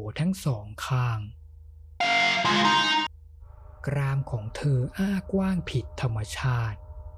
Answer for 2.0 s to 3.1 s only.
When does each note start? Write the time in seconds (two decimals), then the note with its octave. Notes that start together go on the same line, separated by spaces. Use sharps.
2.01 F#3 F5
2.45 G#3 F4
2.65 D#4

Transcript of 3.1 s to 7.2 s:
กรามของเธออ้ากว้างผิดธรรมชาติ